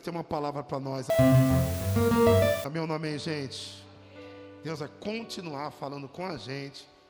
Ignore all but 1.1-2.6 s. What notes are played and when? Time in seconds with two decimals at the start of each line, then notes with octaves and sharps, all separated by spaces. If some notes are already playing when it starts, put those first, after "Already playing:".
Already playing: E5
1.19 C3
1.35 C3
1.50 F2
1.65 F2
1.80 G2
1.96 A#3
2.11 A#3
2.26 G2 E5
2.42 D5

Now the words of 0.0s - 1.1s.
tem uma palavra para nós.